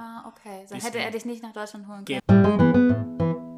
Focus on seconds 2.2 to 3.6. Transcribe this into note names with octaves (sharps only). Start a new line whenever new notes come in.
A2 G3
G#3
E3 B3
B3
A2
E3